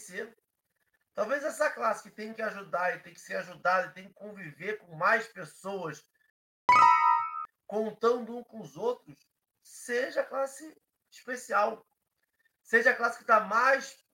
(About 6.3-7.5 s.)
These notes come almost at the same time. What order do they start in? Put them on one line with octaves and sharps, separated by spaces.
B5 C#7 D#6 E6 A#5